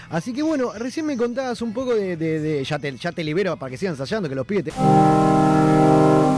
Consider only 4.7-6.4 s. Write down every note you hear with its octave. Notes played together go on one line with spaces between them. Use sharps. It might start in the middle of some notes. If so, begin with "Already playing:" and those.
C3 D#3 G3 C4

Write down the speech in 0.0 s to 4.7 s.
Así que bueno, recién me contabas un poco de. de- de- ya, te, ya te libero para que sigan ensayando, que los pibes te